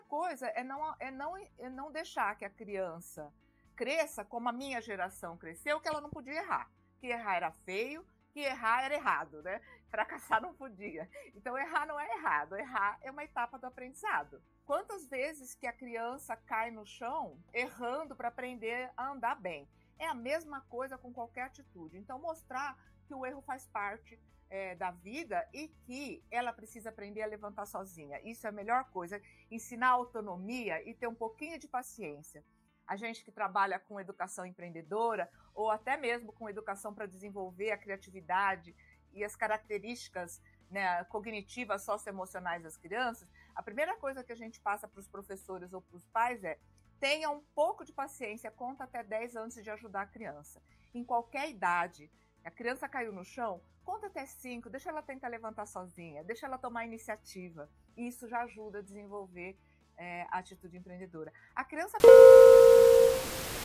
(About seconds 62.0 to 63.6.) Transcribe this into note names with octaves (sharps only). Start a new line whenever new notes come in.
A#4 C5